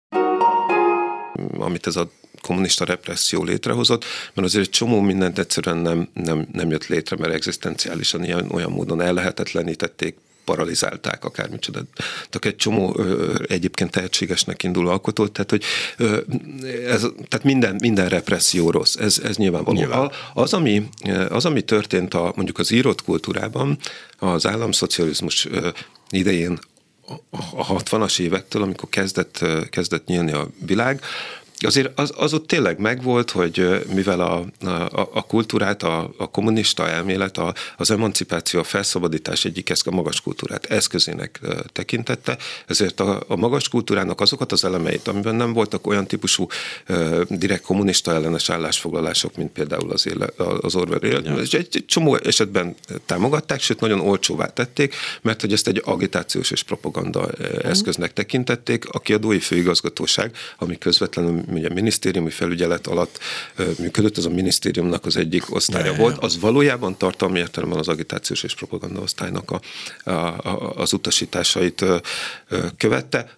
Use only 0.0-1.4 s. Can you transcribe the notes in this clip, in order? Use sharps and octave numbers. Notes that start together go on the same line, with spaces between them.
D#4 F#4 A#4
A#5
F4 G#4 G#5